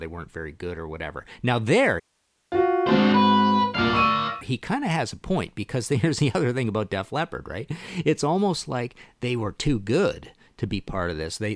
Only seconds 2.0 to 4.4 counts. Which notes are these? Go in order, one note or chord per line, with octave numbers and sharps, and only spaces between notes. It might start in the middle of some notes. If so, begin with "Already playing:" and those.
F4 F#4
G#2 C4 D4 F#4 C5
B4
C2 G2 A#2 D5 F5
C#6 E6 D#7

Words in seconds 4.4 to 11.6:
he kind of has a point because here's the other thing about Def Leppard, right? It's almost like they were too good to be part of this. They